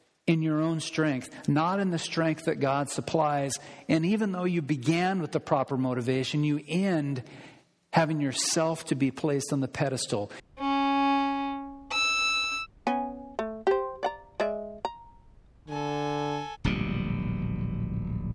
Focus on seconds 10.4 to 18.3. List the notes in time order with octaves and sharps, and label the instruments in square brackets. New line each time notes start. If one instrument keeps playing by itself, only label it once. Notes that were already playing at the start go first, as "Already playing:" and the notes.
[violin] C#4
E6
[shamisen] B3 C#4 G#5
A3
G4 C5
D5 F#5 A#5
G#3 D5 E5
A#5
[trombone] D3 [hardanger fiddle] A4 G#5
[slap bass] D1 A#1 B2 G3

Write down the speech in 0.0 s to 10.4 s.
in your own strength, not in the strength that God supplies. And even though you began with the proper motivation, you end having yourself to be placed on the pedestal.